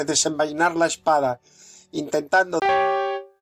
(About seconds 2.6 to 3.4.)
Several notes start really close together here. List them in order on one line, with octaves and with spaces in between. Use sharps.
G4 G5 C#5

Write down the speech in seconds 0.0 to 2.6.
desenvainar la espada, intentando